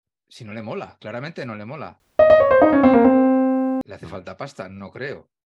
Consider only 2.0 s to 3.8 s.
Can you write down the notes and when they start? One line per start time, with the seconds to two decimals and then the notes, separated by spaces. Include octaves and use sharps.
2.19 D#5
2.30 D#5
2.40 C#5
2.51 C5
2.62 D#4
2.72 C#4
2.83 C4
2.93 A#3
3.04 C4